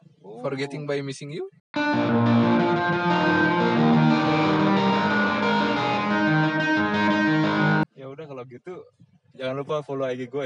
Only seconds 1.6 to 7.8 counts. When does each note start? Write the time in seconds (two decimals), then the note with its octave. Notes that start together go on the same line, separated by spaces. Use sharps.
1.76 D4
1.93 A#2
2.09 A#2
2.26 D4
2.43 F3
2.59 F3
2.76 F3
2.92 F3
3.10 D#4
3.26 F3
3.43 F3
3.60 A#3
3.76 D#3
3.93 D#3
4.10 D4
4.26 D#3
4.43 G3
4.59 G3
4.76 A#4
4.92 G#3
5.10 D4
5.27 G#3
5.42 A#4
5.60 D4
5.76 G#4
5.93 G#3
6.10 D#4
6.27 D#3
6.43 D#4
6.60 D#4
6.77 G#3
6.94 D#4
7.10 D#4
7.27 D#3
7.44 G#3
7.60 D#3